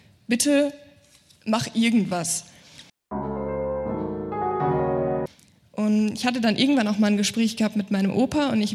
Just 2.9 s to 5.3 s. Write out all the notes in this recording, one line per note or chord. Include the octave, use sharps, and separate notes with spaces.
C#2 C#3 G#3 F#4
A4
C5
C5
G#2 D#3 F#3 A3
G#4
F#4
G#4
D#2 C#3 F#3 F#4
D#5
C#5
D#5
F#5